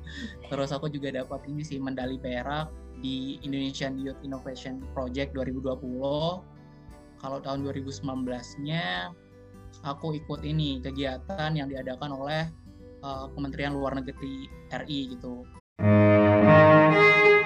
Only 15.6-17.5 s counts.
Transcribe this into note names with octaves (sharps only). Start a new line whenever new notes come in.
G#2
D#3
G#4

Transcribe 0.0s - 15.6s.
Terus aku juga dapat ini sih medali perak di Indonesian Youth Innovation Project 2020. Kalau tahun 2019-nya aku ikut ini kegiatan yang diadakan oleh uh, Kementerian Luar Negeri RI gitu.